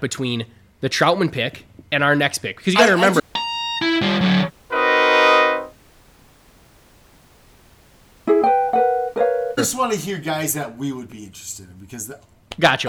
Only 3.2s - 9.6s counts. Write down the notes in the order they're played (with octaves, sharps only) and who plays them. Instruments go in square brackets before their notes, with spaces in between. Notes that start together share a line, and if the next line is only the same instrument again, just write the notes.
[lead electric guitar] A#5
E4
G3 F4
D3 F#3
[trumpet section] C4 D#4 F#4 A#4 B4 D#5
[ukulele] E4 G#4
B4 G5
A#4 B4 F#5
A#4 B4 C#5 F5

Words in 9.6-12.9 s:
I just want to hear guys that we would be interested in because that, gotcha.